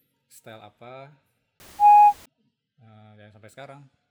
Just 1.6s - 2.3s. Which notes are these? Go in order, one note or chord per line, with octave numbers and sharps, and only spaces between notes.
G#5